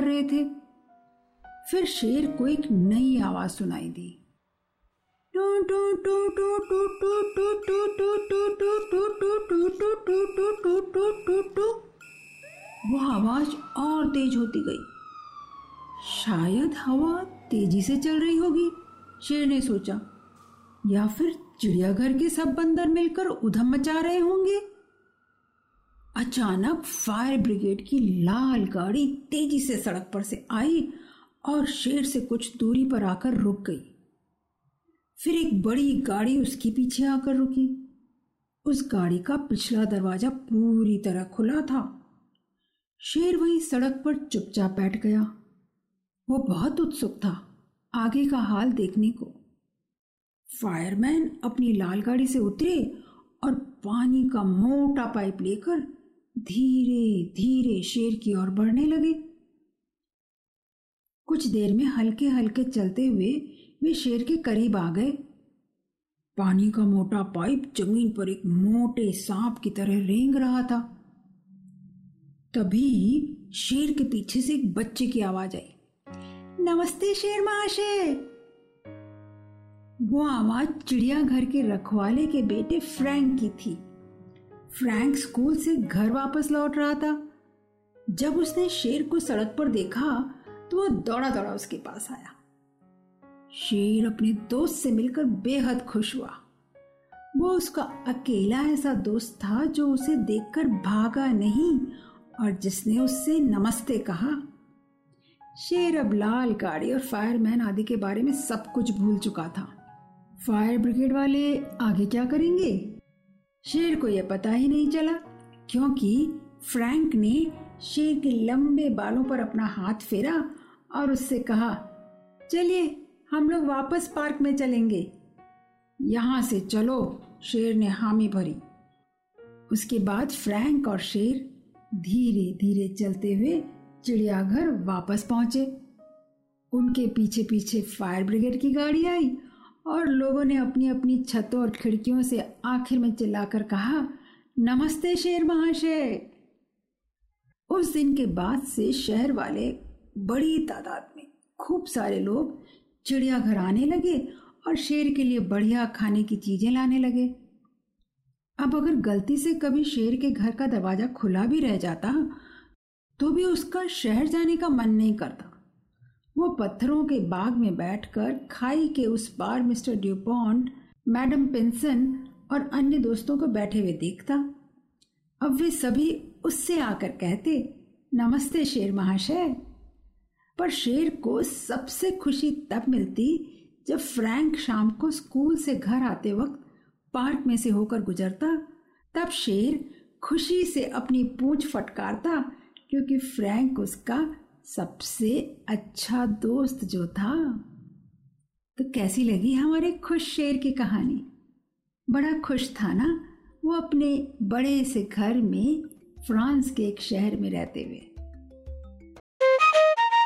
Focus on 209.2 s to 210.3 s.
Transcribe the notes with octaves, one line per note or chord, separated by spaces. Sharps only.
C5
D#6
D#5
A#5
A#5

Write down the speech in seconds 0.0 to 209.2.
रहे थे। फिर शेर को एक नई आवाज़ सुनाई दी। वो आवाज़ और तेज होती गई। शायद हवा तेज़ी से चल रही होगी, शेर ने सोचा। या फिर चिड़ियाघर के सब बंदर मिलकर उधम मचा रहे होंगे? अचानक फायर ब्रिगेड की लाल गाड़ी तेज़ी से सड़क पर से आई और शेर से कुछ दूरी पर आकर रुक गई। फिर एक बड़ी गाड़ी उसके पीछे आकर रुकी। उस गाड़ी का पिछला दरवाज़ा पूरी तरह खुला था। शेर वही सड़क पर चुपचाप बैठ गया। वो बहुत उत्सुक था, आगे का हाल देखने को। फायरमैन अपनी लाल गाड़ी से उतरे और पानी का मोटा पाइप लेकर धीरे धीरे शेर की ओर बढ़ने लगे। कुछ देर में हल्के हल्के चलते हुए वे शेर के करीब आ गए। पानी का मोटा पाइप ज़मीन पर एक मोटे सांप की तरह रेंग रहा था। तभी शेर के पीछे से एक बच्चे की आवाज़ आई। नमस्ते शेर महाशय! वो आवाज़ चिड़ियाघर के रखवाले के बेटे फ्रैंक की थी। फ्रैंक स्कूल से घर वापस लौट रहा था। जब उसने शेर को सड़क पर देखा तो वो दौड़ा दौड़ा उसके पास आया। शेर अपने दोस्त से मिलकर बेहद खुश हुआ। वो उसका अकेला ऐसा दोस्त था जो उसे देखकर भागा नहीं और जिसने उससे नमस्ते कहा। शेर अब लाल गाड़ी और फायरमैन आदि के बारे में सब कुछ भूल चुका था। फायर ब्रिगेड वाले आगे क्या करेंगे? शेर को यह पता ही नहीं चला, क्योंकि फ्रैंक ने शेर के लंबे बालों पर अपना हाथ फेरा और उससे कहा, चलिए, हम लोग वापस पार्क में चलेंगे। यहाँ से चलो, शेर ने हामी भरी। उसके बाद फ्रैंक और शेर धीरे धीरे चलते हुए चिड़ियाघर वापस पहुँचे। उनके पीछे पीछे फायर ब्रिगेड की गाड़ी आई और लोगों ने अपनी अपनी छतों और खिड़कियों से आखिर में चिल्लाकर कहा, नमस्ते शेर महाशय! उस दिन के बाद से शहर वाले बड़ी तादाद में खूब सारे लोग चिड़ियाघर आने लगे और शेर के लिए बढ़िया खाने की चीज़ें लाने लगे। अब अगर गलती से कभी शेर के घर का दरवाज़ा खुला भी रह जाता तो भी उसका शहर जाने का मन नहीं करता। वो पत्थरों के बाग में बैठकर खाई के उस पार मिस्टर ड्यूपॉन्ट, मैडम पिंसन और अन्य दोस्तों को बैठे हुए देखता। अब वे सभी उससे आकर कहते, नमस्ते शेर महाशय। पर शेर को सबसे खुशी तब मिलती जब फ्रैंक शाम को स्कूल से घर आते वक्त पार्क में से होकर गुजरता। तब शेर खुशी से अपनी पूंछ फटकारता, क्योंकि फ्रैंक उसका सबसे अच्छा दोस्त जो था। तो कैसी लगी हमारे खुश शेर की कहानी? बड़ा खुश था ना? वो अपने बड़े से घर में फ्रांस के एक शहर में रहते हुए।